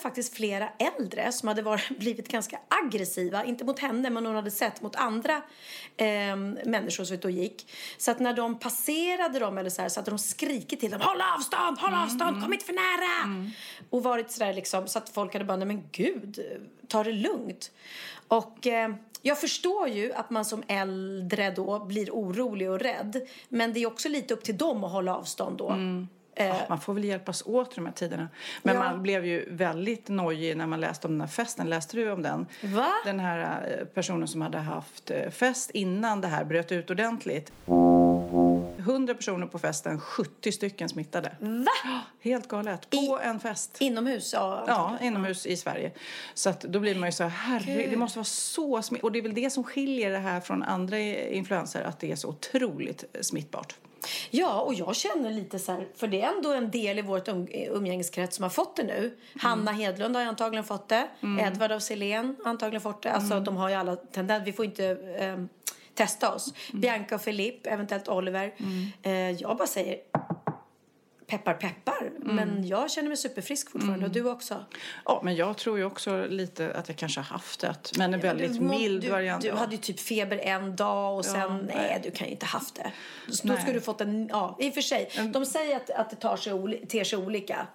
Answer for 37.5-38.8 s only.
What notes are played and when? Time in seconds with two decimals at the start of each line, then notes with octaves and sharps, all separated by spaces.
37.68 F2
38.31 F2